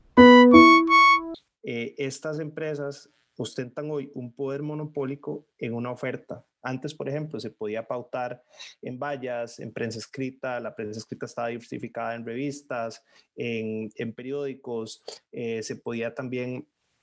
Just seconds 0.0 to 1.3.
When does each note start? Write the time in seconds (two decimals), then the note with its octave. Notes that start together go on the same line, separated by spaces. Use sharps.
0.17 B3 B5
0.53 E4 C#6
0.90 C#6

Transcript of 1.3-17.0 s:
estas empresas ostentan hoy un poder monopólico en una oferta antes, por ejemplo, se podía pautar en vallas, en prensa escrita, la prensa escrita estaba diversificada en revistas, en, periódicos, eh, se podía también,